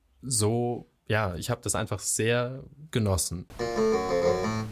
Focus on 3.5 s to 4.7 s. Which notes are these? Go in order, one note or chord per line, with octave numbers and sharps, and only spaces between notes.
A#2
A2
F#2
F2
F2
F#2
A2